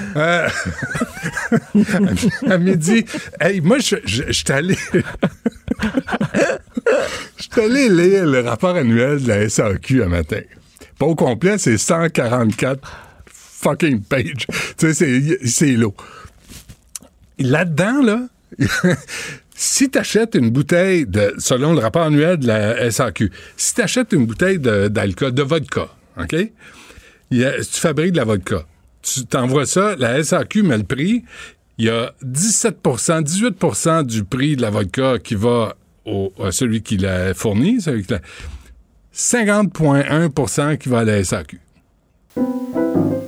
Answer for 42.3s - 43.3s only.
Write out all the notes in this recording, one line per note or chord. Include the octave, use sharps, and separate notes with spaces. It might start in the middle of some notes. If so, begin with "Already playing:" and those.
B3 C4
C4 E4 B4
G#1 D#3 F3 C#4
C5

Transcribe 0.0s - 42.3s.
Euh, à midi, hey, moi, je je- j'étais allé. J'étais allé lire le rapport annuel de la SAQ un matin. Pas au complet, c'est 144 fucking pages. Tu sais, c'est- lourd. Là-dedans, là, si tu achètes une bouteille de, selon le rapport annuel de la SAQ, si tu achètes une bouteille d'alcool, de, vodka, OK? Tu fabriques de la vodka, tu t'envoies ça, la SAQ met le prix, il y a 17% 18% du prix de la vodka qui va au, à celui qui l'a fourni, celui qui l'a- 50,1% qui va à la SAQ.